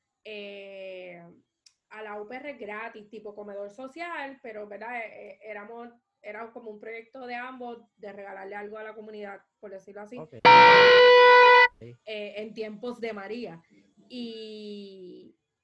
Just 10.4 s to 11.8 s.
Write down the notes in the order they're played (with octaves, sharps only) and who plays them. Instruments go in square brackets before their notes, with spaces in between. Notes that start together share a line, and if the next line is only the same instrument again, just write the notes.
[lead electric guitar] B4 A#5